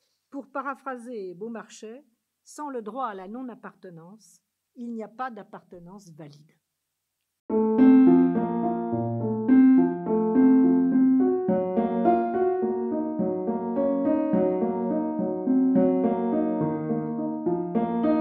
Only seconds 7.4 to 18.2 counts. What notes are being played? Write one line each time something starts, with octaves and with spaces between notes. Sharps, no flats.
A3
C4
F3
A#3
F4
A#2
A3
C4
F3
A3
C4
F3
C4
F#4
F#3
A#3
F4
F#4
A#3
D#4
F#3
A#3
C#4
D#4
F#3
A#3
D#4
F#3
C4
F#3
A#3
D#4
D#3
A#3
D#4
F3
A#3
D#4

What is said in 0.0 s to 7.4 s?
Pour paraphraser Beaumarchais, sans le droit à la non-appartenance, il n'y a pas d'appartenance valide.